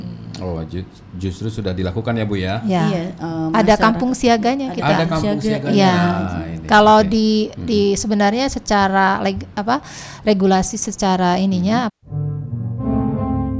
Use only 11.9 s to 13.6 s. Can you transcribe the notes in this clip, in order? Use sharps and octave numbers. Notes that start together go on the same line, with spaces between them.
G#1 D3
F#2 A#2
G#1 C#2 A#2 G#3 A3 C4
G2 C4